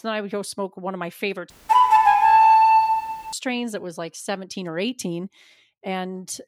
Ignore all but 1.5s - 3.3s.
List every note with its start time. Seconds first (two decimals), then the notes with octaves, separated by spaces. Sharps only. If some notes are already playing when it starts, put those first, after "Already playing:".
1.70 A5
1.74 B5
1.91 A5
2.05 G#5
2.21 A5